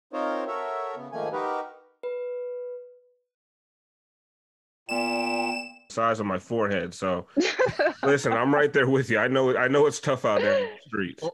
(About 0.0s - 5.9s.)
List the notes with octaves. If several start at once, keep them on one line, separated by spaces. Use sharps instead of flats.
C4 D#4 F4 A#4 C5 C#5
F#4 A4 A#4 C#5 E5
C#3 B3
G#2 D#3 F3 A3 A#3 G#5
D#4 F#4 G4 A#4 B4
B4
A#2 B3 D5 G5 E7